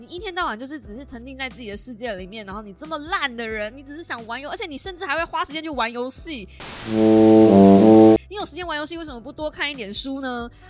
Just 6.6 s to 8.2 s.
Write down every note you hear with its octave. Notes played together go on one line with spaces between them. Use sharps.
A2
G2
A2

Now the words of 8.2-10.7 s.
你有时间玩游戏，为什么不多看一点书呢？